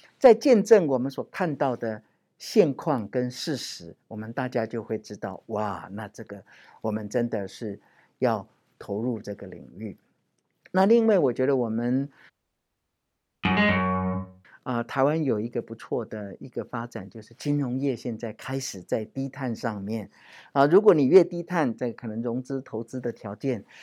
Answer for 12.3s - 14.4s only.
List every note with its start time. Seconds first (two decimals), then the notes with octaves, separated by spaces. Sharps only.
13.45 F#2
13.57 G#3
13.69 F#2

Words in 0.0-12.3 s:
在见证我们所看到的现况跟事实，我们大家就会知道，哇，那这个我们真的是要投入这个领域。那另外，我觉得我们。